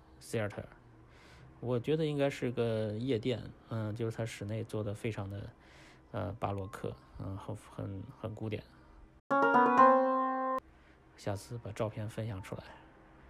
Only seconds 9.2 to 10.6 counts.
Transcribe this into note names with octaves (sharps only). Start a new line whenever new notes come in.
C#4
A#4
B3
B4
C4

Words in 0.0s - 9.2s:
Theater，我觉得应该是个夜店，嗯，就是它室内做的非常的呃巴洛克，嗯，很很很古典。